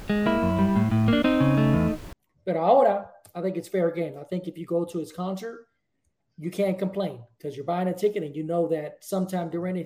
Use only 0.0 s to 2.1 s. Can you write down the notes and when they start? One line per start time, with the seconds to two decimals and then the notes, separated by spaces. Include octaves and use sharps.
0.10 G#3
0.26 A#3 E4
0.43 F#2
0.59 G3
0.76 A2
0.91 A2
1.08 A#3 D4
1.24 C4 D#4
1.40 C#3
1.57 A3
1.74 E2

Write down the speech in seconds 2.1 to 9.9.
But ahora, I think it's fair game. I think if you go to his concert, you can't complain because you're buying a ticket and you know that sometime during it